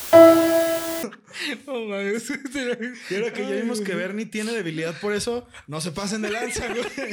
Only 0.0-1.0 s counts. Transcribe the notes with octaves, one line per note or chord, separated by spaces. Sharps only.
E4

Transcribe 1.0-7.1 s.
No mames. Y ahora que ya vimos que. Bernie tiene debilidad por eso, no se pasen de lanza, güey.